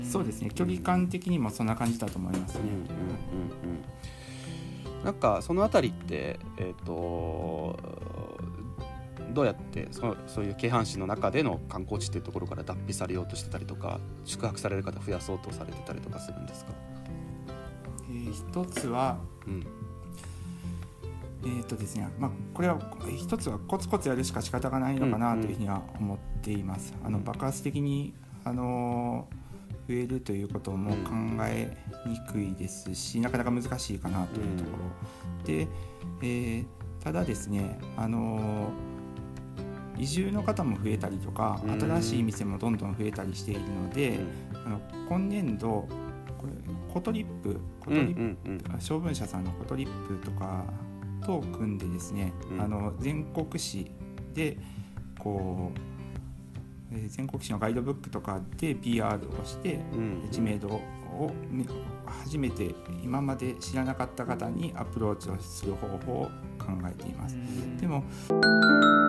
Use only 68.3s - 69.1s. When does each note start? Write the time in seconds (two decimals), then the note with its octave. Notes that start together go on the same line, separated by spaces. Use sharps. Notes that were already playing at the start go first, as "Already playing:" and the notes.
Already playing: E3 A3 G4
68.42 A3 F#6
68.62 F6
68.69 D4
68.82 E6